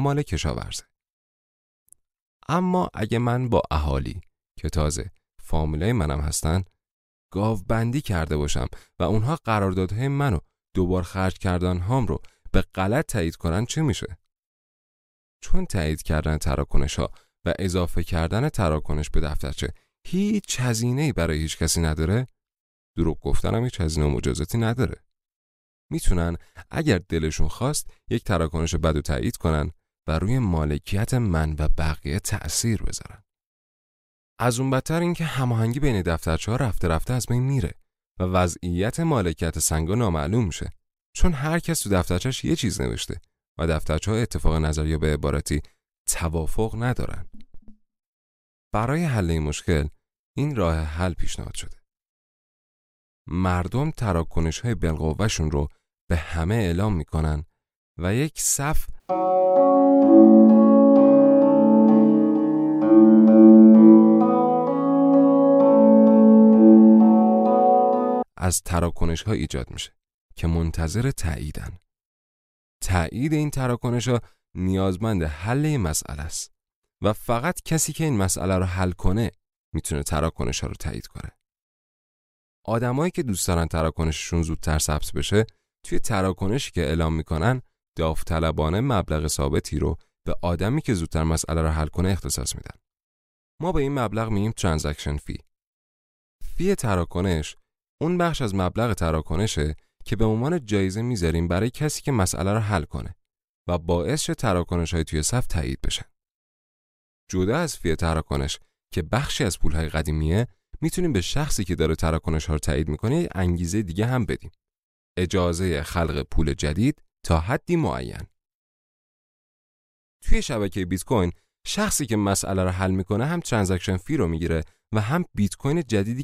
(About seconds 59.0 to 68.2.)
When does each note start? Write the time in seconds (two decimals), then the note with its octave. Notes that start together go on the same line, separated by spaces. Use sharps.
59.09 F#3
59.56 C#4
60.02 A2
60.49 C#4
60.96 D#3
61.42 A3
61.88 D#3
62.35 D#3
62.81 A2
63.27 A2
63.74 E3
64.20 B3
64.67 C#4
65.13 C#4
65.60 A3
66.07 A3
66.53 A2
67.00 F#3
67.45 B3
67.93 B3